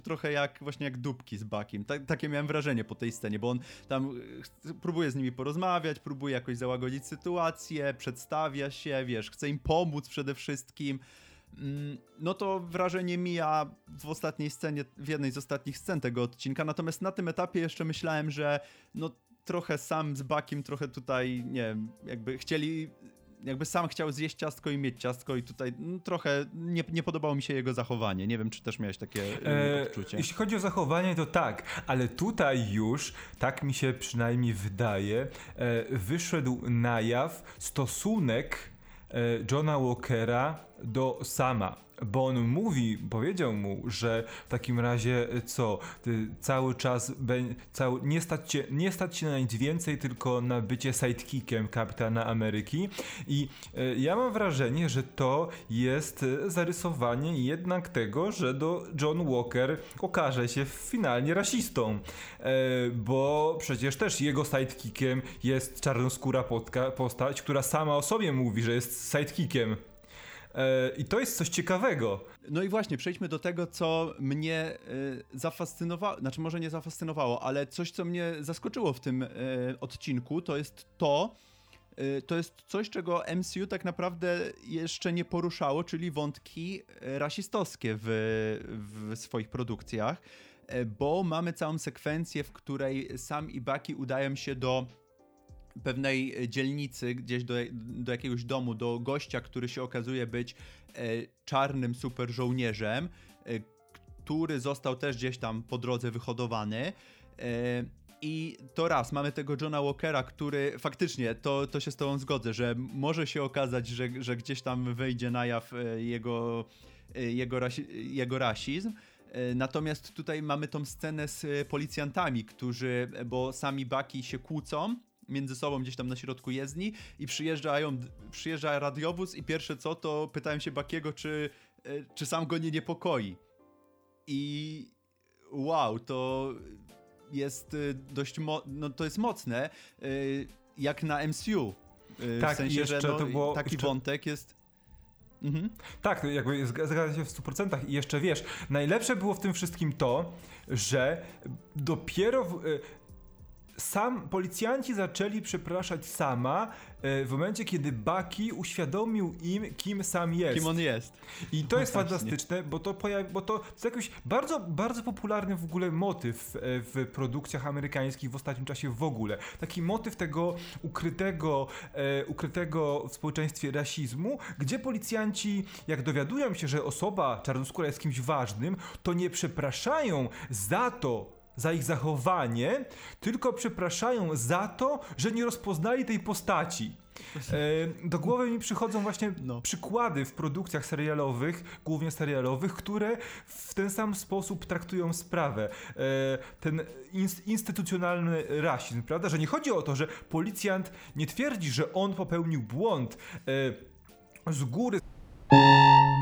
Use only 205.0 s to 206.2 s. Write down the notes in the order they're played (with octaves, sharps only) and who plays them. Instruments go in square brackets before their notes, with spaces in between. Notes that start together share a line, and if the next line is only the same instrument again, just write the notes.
[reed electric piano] C#3 [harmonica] A5 A#5